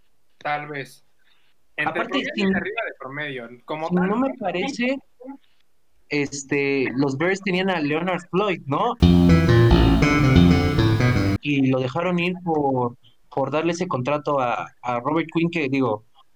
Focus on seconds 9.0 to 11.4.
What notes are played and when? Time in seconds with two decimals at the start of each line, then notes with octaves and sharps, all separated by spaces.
9.02 F2
9.29 E3
9.48 A#2
9.70 A1
10.02 D3
10.23 C3
10.35 F2
10.50 D3
10.78 A2
11.00 B2
11.15 G2